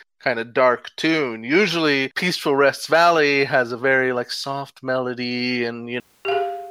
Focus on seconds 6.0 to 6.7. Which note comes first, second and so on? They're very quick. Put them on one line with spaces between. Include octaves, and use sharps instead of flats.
G4 F5 G#4